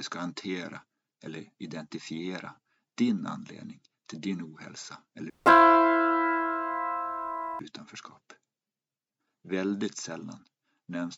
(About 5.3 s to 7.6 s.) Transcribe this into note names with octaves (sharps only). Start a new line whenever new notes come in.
E4 C5 F5